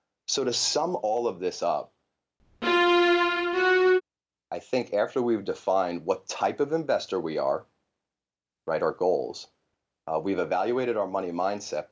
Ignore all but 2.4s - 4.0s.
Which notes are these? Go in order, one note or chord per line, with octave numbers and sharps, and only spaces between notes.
F4
F#4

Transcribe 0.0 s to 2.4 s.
So, to sum all of this up,